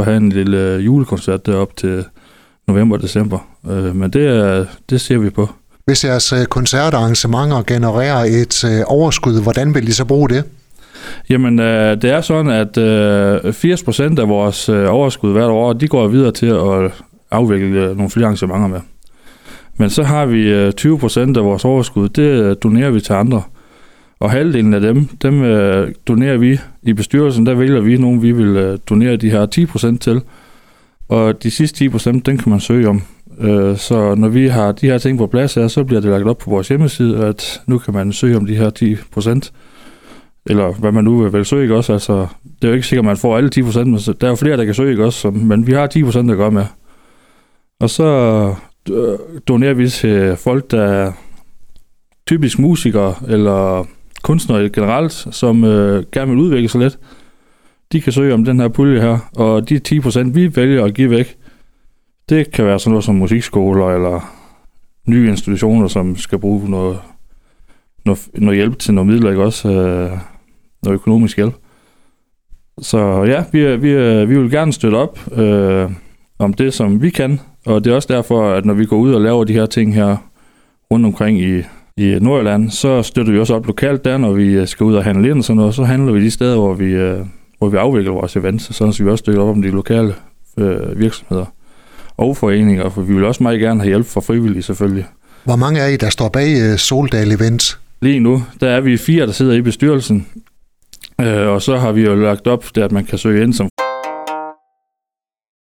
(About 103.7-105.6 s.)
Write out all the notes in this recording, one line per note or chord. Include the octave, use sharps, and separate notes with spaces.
C3 C5
D#3
D#3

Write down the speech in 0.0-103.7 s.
og have en lille øh, julekoncert deroppe til november og december. Øh, men det, det ser vi på. Hvis jeres øh, koncertarrangementer genererer et øh, overskud, hvordan vil I så bruge det? Jamen, øh, det er sådan, at øh, 80% af vores øh, overskud hvert år, de går videre til at afvikle øh, nogle flere arrangementer med. Men så har vi øh, 20% af vores overskud, det øh, donerer vi til andre. Og halvdelen af dem, dem øh, donerer vi i bestyrelsen, der vælger vi nogen, vi vil øh, donere de her 10% til. Og de sidste 10%, den kan man søge om. Øh, så når vi har de her ting på plads her, så bliver det lagt op på vores hjemmeside, at nu kan man søge om de her 10%. Eller hvad man nu vil søge, ikke også? Altså, det er jo ikke sikkert, at man får alle 10%, men der er jo flere, der kan søge, ikke også? Men vi har 10%, der gør med. Og så øh, donerer vi til folk, der er typisk musikere eller kunstnere generelt, som øh, gerne vil udvikle sig lidt. De kan søge om den her pulje her, og de 10% vi vælger at give væk, det kan være sådan noget som musikskoler eller nye institutioner, som skal bruge noget, noget, noget hjælp til noget midler, ikke også? Øh, noget økonomisk hjælp. Så ja, vi, vi, vi vil gerne støtte op øh, om det, som vi kan, og det er også derfor, at når vi går ud og laver de her ting her rundt omkring i, i Nordjylland, så støtter vi også op lokalt der, når vi øh, skal ud og handle ind og sådan noget. Så handler vi de steder, hvor vi, øh, hvor vi afvikler vores events, så vi også støtter op om de lokale øh, virksomheder og foreninger, for vi vil også meget gerne have hjælp fra frivillige selvfølgelig. Hvor mange er I, der står bag øh, Soldal Events? Lige nu, der er vi fire, der sidder i bestyrelsen, øh, og så har vi jo lagt op, det, at man kan søge ind som